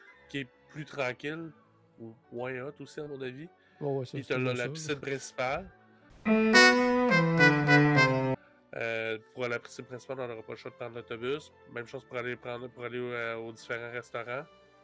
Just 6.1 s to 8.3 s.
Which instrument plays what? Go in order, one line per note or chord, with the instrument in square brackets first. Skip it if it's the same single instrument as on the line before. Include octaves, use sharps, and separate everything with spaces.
[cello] A3
[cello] B3 [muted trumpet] F#4
[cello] E3 [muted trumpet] C5
[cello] D3 [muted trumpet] B4
[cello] D3 [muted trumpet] B4
[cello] C3 [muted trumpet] C5